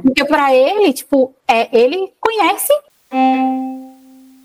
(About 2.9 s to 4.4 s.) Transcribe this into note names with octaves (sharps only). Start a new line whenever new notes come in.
C4